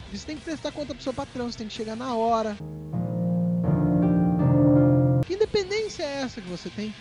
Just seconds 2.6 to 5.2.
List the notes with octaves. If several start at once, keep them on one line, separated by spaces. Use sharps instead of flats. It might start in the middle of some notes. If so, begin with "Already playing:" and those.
Already playing: D#2 D#3 G#3 G#4
A#1 A#2 F3 G#3
F1 D#2 D3 F3 F4
G4
F2 C3 D#3 G#3 D4
F4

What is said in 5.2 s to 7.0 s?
Que independência é essa que você tem?